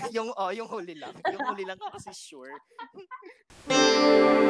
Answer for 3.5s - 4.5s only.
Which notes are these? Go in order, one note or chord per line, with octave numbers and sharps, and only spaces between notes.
D3 A3 C4 D4 G4